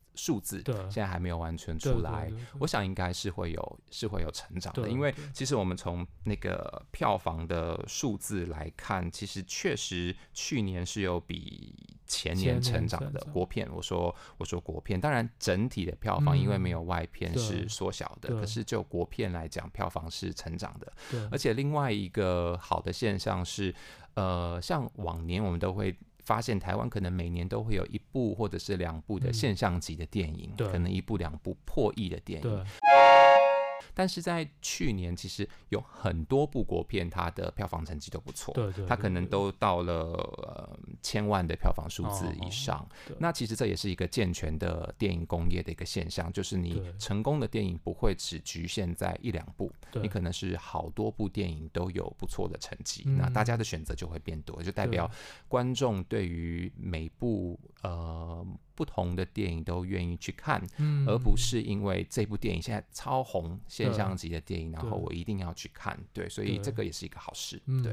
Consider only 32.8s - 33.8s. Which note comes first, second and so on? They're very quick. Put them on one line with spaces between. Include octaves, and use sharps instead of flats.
G#5 F5 C#5 A#5